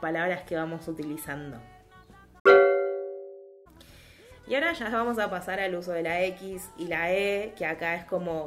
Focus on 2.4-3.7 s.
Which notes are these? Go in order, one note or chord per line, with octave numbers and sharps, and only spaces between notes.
G4 B4 C#5 F5 F#5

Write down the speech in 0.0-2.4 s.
palabras que vamos utilizando.